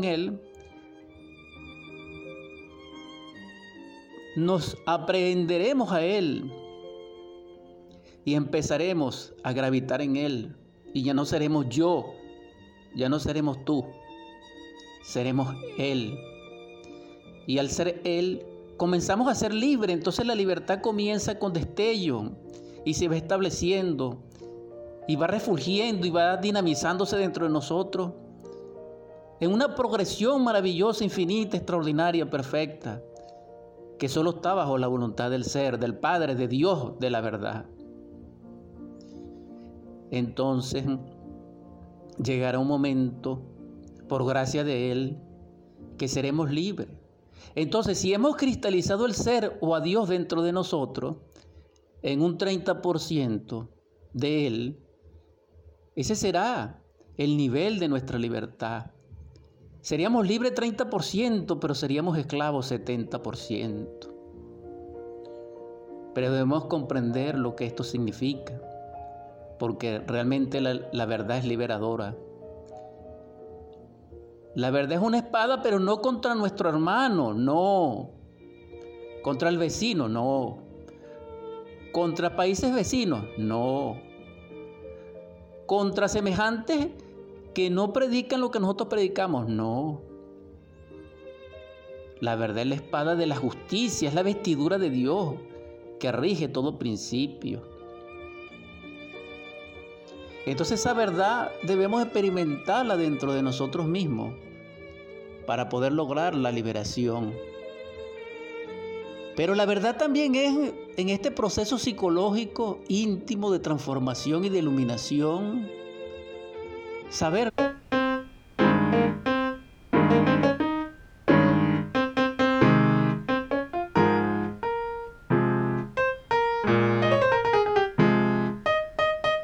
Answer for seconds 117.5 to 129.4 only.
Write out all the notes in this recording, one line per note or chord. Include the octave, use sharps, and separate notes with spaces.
C#4
C4
G2 D#3 G#3 C4
A#3
C4
G2 D#3 G#3 A#3
A#3
C4
C#4
D#4
G2 D#3 G#3 C#4
C4
C4
C4
C3 D#3 G#3
C4
C#4
F4
G#2 F3 G#3 A#4
A#4
C3 F3 G#3
C5
A#4
A#2 G#3
D#5
C#5
C5
A#4
A#4
G#4
G#4
G4
C3 F3 G#3
D#5
D#5
D#5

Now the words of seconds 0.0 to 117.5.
Él, nos aprenderemos a Él y empezaremos a gravitar en Él. Y ya no seremos yo, ya no seremos tú, seremos Él. Y al ser Él, comenzamos a ser libres. Entonces la libertad comienza con destello y se va estableciendo y va refulgiendo y va dinamizándose dentro de nosotros en una progresión maravillosa, infinita, extraordinaria, perfecta que solo está bajo la voluntad del ser, del Padre, de Dios, de la verdad. Entonces llegará un momento, por gracia de Él, que seremos libres. Entonces, si hemos cristalizado el ser o a Dios dentro de nosotros, en un 30% de Él, ese será el nivel de nuestra libertad. Seríamos libres 30%, pero seríamos esclavos 70%. Pero debemos comprender lo que esto significa, porque realmente la, verdad es liberadora. La verdad es una espada, pero no contra nuestro hermano, no. Contra el vecino, no. Contra países vecinos, no. Contra semejantes que no predican lo que nosotros predicamos, no. La verdad es la espada de la justicia, es la vestidura de Dios que rige todo principio. Entonces esa verdad debemos experimentarla dentro de nosotros mismos para poder lograr la liberación. Pero la verdad también es en este proceso psicológico íntimo de transformación y de iluminación saber